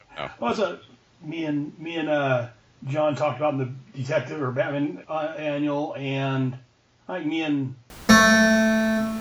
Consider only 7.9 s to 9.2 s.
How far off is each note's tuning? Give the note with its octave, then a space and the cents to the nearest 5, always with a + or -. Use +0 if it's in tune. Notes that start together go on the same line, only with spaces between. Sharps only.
A3 +5